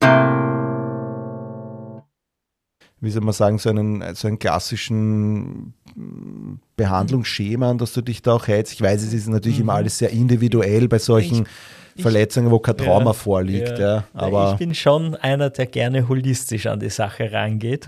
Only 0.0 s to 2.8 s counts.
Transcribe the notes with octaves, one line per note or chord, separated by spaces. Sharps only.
A2 C3 A#3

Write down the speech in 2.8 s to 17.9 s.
wie soll man sagen, so einen, so einen klassischen Behandlungsschema, an das du dich da auch hältst. Ich weiß, es ist natürlich mhm. immer alles sehr individuell bei solchen Verletzungen, wo kein Trauma ja, vorliegt. Ja. aber ich bin schon einer, der gerne holistisch an die Sache rangeht.